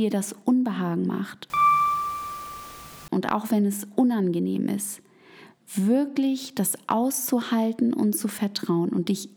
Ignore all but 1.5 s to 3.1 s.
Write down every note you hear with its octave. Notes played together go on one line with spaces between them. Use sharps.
D6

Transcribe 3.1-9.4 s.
und auch wenn es unangenehm ist, wirklich das auszuhalten und zu vertrauen und dich